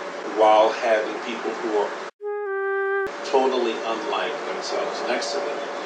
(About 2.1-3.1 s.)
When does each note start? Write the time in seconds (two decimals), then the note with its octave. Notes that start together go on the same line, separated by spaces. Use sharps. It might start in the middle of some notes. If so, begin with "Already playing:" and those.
2.21 G#4
2.46 G4